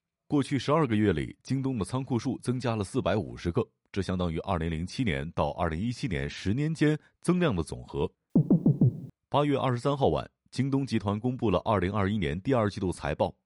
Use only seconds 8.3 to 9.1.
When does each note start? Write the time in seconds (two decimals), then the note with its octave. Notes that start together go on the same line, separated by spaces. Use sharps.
8.35 C#3
8.50 D#3
8.66 C3
8.81 A#2